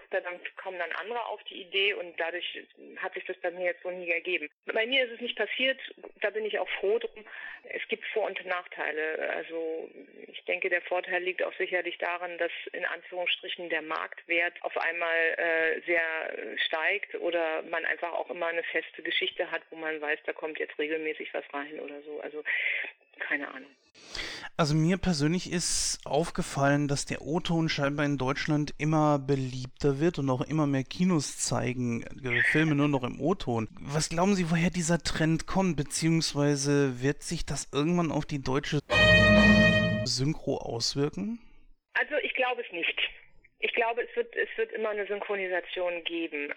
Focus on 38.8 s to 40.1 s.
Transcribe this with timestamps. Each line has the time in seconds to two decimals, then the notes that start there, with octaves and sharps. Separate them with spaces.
38.91 A#1 G#2 F3 A3 D#5
39.37 D#5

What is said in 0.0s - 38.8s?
Dann kommen dann andere auf die Idee und dadurch hat sich das bei mir jetzt so nie ergeben. Bei mir ist es nicht passiert, da bin ich auch froh drum. Es gibt Vor- und Nachteile. Also ich denke, der Vorteil liegt auch sicherlich darin, dass in Anführungsstrichen der Marktwert auf einmal äh, sehr steigt oder man einfach auch immer eine feste Geschichte hat, wo man weiß, da kommt jetzt regelmäßig was rein oder so. Also keine Ahnung. Also mir persönlich ist aufgefallen, dass der O-Ton scheinbar in Deutschland immer beliebter wird und auch immer mehr Kinos zeigen äh, Filme nur noch im O-Ton. Was glauben Sie, woher dieser Trend kommt, beziehungsweise wird sich das irgendwann auf die deutsche